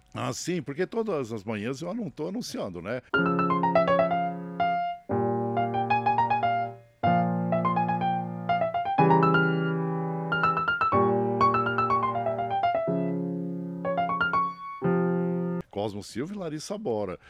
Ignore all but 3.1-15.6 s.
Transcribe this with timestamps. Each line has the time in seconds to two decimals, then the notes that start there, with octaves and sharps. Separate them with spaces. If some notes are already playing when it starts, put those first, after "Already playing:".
3.13 C#3 F6
3.18 F3
3.26 E6
3.39 E6
3.50 C6
3.63 A#5
3.75 E5
3.88 C#5
3.99 E5
4.11 F5
4.60 F5
5.09 A#2 G3
5.57 F5
5.74 G5
5.90 G#5
6.06 G#5
6.18 A#5
6.30 G#5
6.43 F5
7.03 A#2 F3 F5
7.52 E5
7.65 C6
7.76 G#5
7.88 G#5
8.01 G5
8.49 F5
8.61 E5
8.74 F5
8.85 G5
8.98 C#3 E3 G3 G#5
9.10 A#5
9.23 E6
9.34 F6
10.32 F6
10.43 E6
10.57 E6
10.68 F6
10.81 E6
10.92 A#2 G3 C#6
11.41 C#6
11.54 E6
11.66 F6
11.78 E6
11.90 C#6
12.03 C6
12.15 F5
12.26 E5
12.38 F5
12.51 G5
12.63 F5
12.75 E5
12.87 C#3 F3
13.85 C#5
13.97 F5
14.09 C#6
14.21 F6
14.33 C#6
14.81 C3 F3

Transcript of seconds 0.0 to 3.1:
Ah, sim, porque todas as manhãs eu não estou anunciando, né?